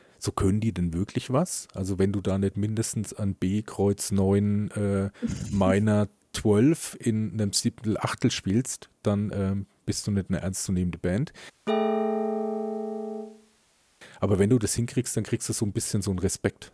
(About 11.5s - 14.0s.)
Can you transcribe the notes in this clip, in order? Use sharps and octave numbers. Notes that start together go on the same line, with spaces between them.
A3 G#4 A4 E5 G5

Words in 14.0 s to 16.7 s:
Aber wenn du das hinkriegst, dann kriegst du so ein bisschen so einen Respekt.